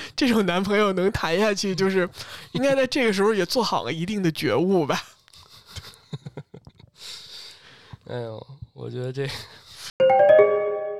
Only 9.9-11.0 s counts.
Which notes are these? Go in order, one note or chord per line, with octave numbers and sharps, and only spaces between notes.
C5
G5
D5
D#5
G#4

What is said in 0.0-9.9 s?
这种男朋友能谈下去，就是应该在这个时候也做好了一定的觉悟吧。哎呦，我觉得这